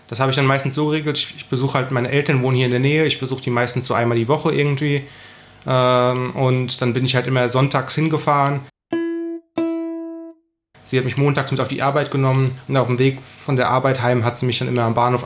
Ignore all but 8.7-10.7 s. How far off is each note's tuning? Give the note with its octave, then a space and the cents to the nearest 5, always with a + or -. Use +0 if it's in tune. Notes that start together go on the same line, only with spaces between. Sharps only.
E4 +25
E4 +0